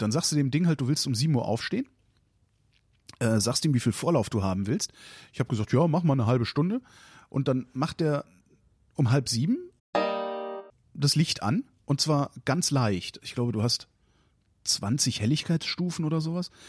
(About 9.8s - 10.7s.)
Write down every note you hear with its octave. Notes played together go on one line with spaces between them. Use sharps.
G3 A#3 D#4